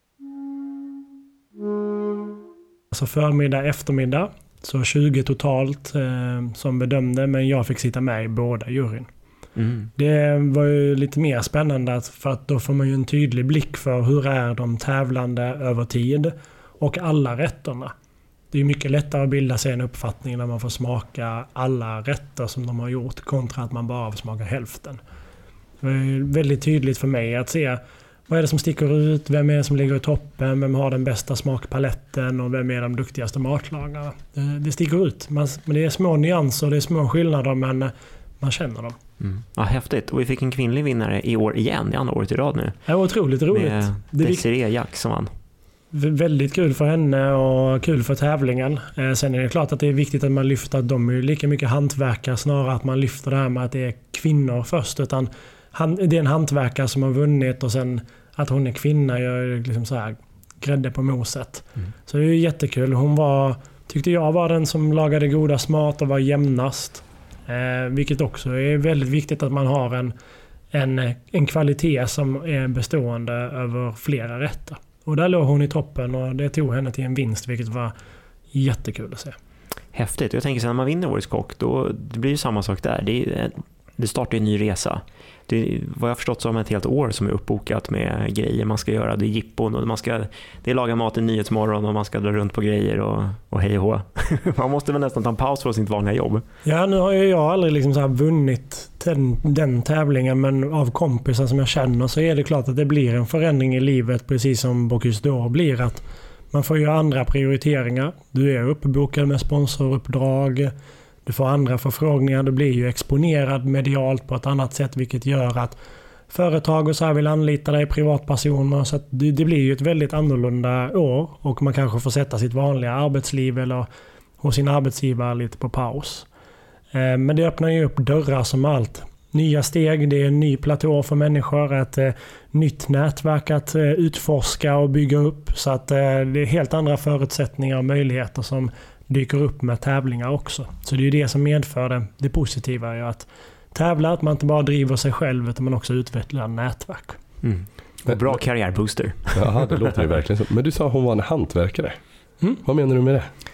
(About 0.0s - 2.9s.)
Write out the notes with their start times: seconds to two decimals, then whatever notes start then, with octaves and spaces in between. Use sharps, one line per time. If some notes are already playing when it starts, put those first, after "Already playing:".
0.19 C#4
1.53 G#3 F4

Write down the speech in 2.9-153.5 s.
Så förmiddag, eftermiddag. Så 20 totalt eh, som bedömde. Men jag fick sitta med i båda juryn. Mm. Det var ju lite mer spännande för att då får man ju en tydlig blick för hur är de tävlande över tid. Och alla rätterna. Det är mycket lättare att bilda sig en uppfattning när man får smaka alla rätter som de har gjort kontra att man bara får smaka hälften. Det var väldigt tydligt för mig att se vad är det som sticker ut? Vem är det som ligger i toppen? Vem har den bästa smakpaletten? Och vem är de duktigaste matlagarna? Det, det sticker ut. Man, men det är små nyanser, det är små skillnader men man känner dem. Mm. Ja, häftigt. Och vi fick en kvinnlig vinnare i år igen, i andra året i rad nu. Ja, otroligt roligt. Med Desiree Jack som vann. Väldigt kul för henne och kul för tävlingen. Eh, sen är det klart att det är viktigt att man lyfter att de är lika mycket hantverkare snarare att man lyfter det här med att det är kvinnor först. Utan det är en hantverkare som har vunnit och sen att hon är kvinna gör liksom så här grädde på moset. Mm. Så det är jättekul. Hon var, tyckte jag var den som lagade godast mat och var jämnast. Eh, vilket också är väldigt viktigt att man har en, en, en kvalitet som är bestående över flera rätter. Och där låg hon i toppen och det tog henne till en vinst, vilket var jättekul att se. Häftigt. Jag tänker sen när man vinner Årets Kock, då det blir ju samma sak där. Det, är, det startar en ny resa. Det, vad jag har förstått så har man ett helt år som är uppbokat med grejer man ska göra. Det är jippon och man ska det är laga mat i Nyhetsmorgon och man ska dra runt på grejer och, och hej och hå. Man måste väl nästan ta en paus från sitt vanliga jobb. Ja, nu har ju jag aldrig liksom så vunnit den, den tävlingen, men av kompisar som jag känner så är det klart att det blir en förändring i livet, precis som Bocuse d'Or blir. att Man får ju andra prioriteringar. Du är uppbokad med sponsoruppdrag. Du får andra förfrågningar. Du blir ju exponerad medialt på ett annat sätt, vilket gör att företag och så här vill anlita dig, privatpersoner. Så det, det, blir ju ett väldigt annorlunda år och man kanske får sätta sitt vanliga arbetsliv eller hos sin arbetsgivare lite på paus. Eh, men det öppnar ju upp dörrar som allt. Nya steg, det är en ny platå för människor, ett eh, nytt nätverk att eh, utforska och bygga upp. Så att det är helt andra förutsättningar och möjligheter som dyker upp med tävlingar också. Så det är ju det som medför det, det positiva. Är att tävla, att man inte bara driver sig själv utan man också utvecklar nätverk. Mm. Och bra karriärbooster. Ja, det låter ju verkligen så. Men du sa hon var en hantverkare. Mm. Vad menar du med det?